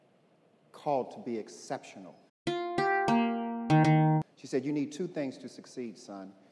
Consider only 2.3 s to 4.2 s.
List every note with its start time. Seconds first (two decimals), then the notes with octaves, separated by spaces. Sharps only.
2.47 F4
2.78 G4
3.08 A#3
3.70 D#3
3.84 D#3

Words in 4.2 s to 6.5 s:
She said, You need two things to succeed, son.